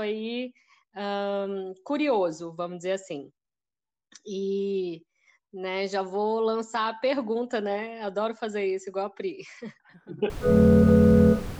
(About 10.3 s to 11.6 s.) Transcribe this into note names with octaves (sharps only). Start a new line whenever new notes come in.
F2 D3 F#3 A3 G#4 B4
G#4 B4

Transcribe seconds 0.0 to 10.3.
aí um, curioso, vamos dizer assim. E né, já vou lançar a pergunta, né? Adoro fazer isso, igual a Pri.